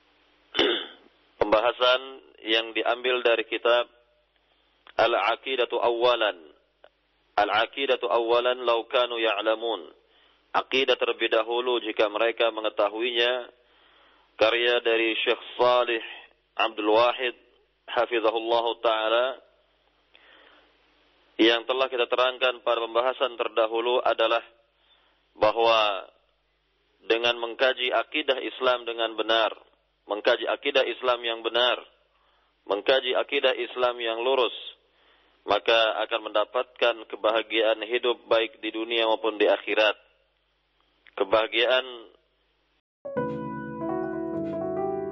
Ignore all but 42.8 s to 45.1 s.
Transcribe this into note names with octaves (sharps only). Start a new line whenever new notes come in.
C#5
D2 C#3 E3 B4
E4
F#4
F#4
E4
F#2 D3 G3 E4
E4
F#4
G4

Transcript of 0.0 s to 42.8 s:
Pembahasan yang diambil dari kitab Al-Aqidatu Awalan. Al-Aqidatu Awalan law kanu ya'lamun. Aqidah terlebih dahulu jika mereka mengetahuinya. Karya dari Syekh Salih Abdul Wahid hafizahullah taala yang telah kita terangkan pada pembahasan terdahulu adalah bahwa dengan mengkaji akidah Islam dengan benar, mengkaji akidah Islam yang benar, mengkaji akidah Islam yang lurus, maka akan mendapatkan kebahagiaan hidup baik di dunia maupun di akhirat. Kebahagiaan